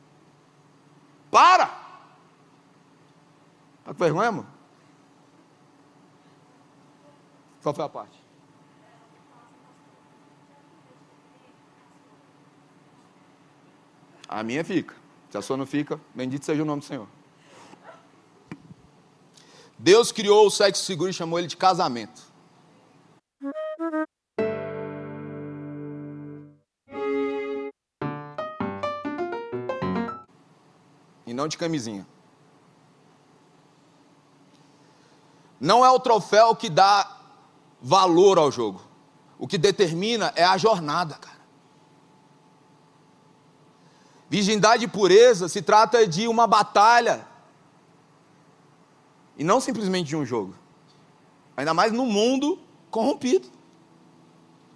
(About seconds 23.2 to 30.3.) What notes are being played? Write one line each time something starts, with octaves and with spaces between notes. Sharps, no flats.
C#4
D#5
E4
D#4
G2 D3 A3 A4 E5
C#4 G#4
D3
D#5
G2
D5
D4
F4
A#4
B2
C5
F#2
A#3
E6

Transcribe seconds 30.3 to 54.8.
E não de camisinha. Não é o troféu que dá valor ao jogo. O que determina é a jornada, cara. Virgindade e pureza se trata de uma batalha. E não simplesmente de um jogo. Ainda mais no mundo corrompido.